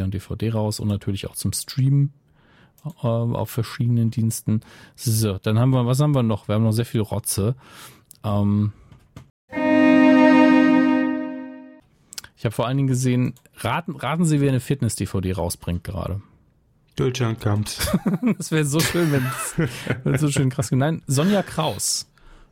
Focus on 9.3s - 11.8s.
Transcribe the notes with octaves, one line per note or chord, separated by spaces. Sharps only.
C4 D#4